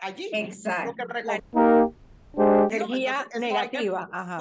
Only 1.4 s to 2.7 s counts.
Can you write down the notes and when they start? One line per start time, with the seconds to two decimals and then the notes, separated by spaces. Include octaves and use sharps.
1.55 A#3 D#4 G4 A#4
2.36 G#3 D4 G4 C5